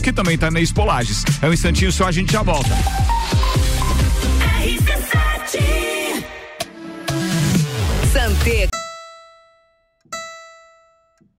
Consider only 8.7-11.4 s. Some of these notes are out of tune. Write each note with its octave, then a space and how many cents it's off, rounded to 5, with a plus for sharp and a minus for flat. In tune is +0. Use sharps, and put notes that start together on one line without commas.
E5 +5
E5 +0